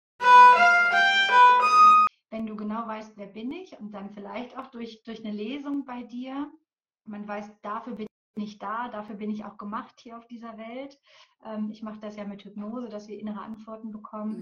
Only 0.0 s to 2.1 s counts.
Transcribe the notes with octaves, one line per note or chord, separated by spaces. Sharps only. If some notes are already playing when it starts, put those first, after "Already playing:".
B4
F5
G5
B4
D#6